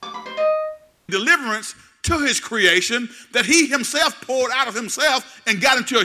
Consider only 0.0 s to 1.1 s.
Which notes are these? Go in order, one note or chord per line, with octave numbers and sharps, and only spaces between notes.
D6
B5
C5
D#5